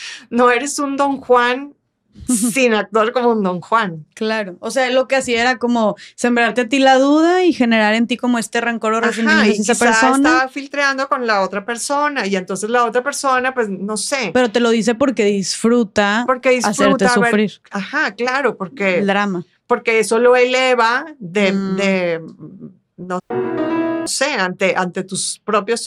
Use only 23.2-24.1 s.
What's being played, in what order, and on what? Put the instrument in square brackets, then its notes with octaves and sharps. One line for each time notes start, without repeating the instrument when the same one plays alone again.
[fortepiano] B2 A#3 F#4
E4
D#4
E4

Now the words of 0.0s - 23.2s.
no, eres un don Juan sin actuar como un don Juan. Claro, o sea, lo que hacía era como sembrarte a ti la duda y generar en ti como este rencor o resentimiento esa persona. estaba filtrando con la otra persona y entonces la otra persona, pues no sé. Pero te lo dice porque disfruta, porque disfruta hacerte sufrir. ajá, claro, porque el drama. Porque eso lo eleva de, mm. de no